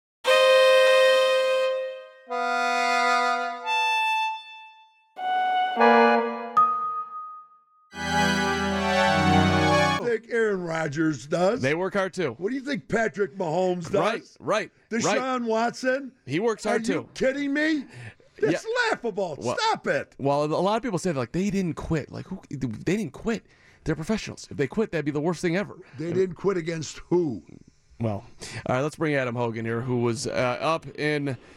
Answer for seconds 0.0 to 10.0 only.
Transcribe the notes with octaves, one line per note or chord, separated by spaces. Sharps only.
C5 D#5
B3 F5
A5
F#5
A#3 B4 D5 G#5
D#6
E2 G3 G#5 F#6 G6 B6
G3
C#5 E5 F#5 G5 A5
F#2 D#3 F#5
D5 G#5 C#6